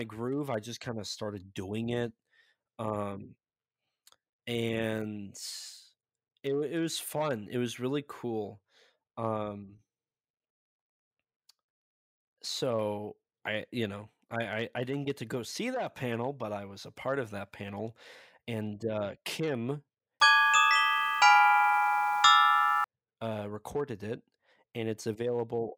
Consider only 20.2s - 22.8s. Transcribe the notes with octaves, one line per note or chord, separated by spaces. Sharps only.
A5 D6 F#6 G#6 D#7 G7
D6 D#6 E7
B6 E7 G7
G#5 B5 F6 B6 D7
D6 E6 F6 A6 C7 F7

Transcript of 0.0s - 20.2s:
groove, I just kind of started doing it. Um, and it, it was fun. It was really cool. Um, so I, you know, I, I, I didn't get to go see that panel, but I was a part of that panel, and uh, Kim